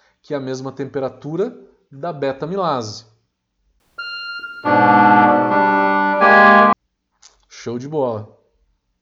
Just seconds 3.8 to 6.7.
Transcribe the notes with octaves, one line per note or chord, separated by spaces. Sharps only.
F6
G#2 B2 D4
G3 D4
G#3 A#3 G4 G#5